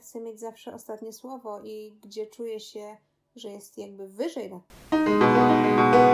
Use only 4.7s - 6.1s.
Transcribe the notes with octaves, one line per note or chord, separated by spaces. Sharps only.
D#4
G#3
B2
B3
D#4
G#3
B2
B3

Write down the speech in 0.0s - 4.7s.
chce mieć zawsze ostatnie słowo i gdzie czuje się, że jest jakby wyżej nad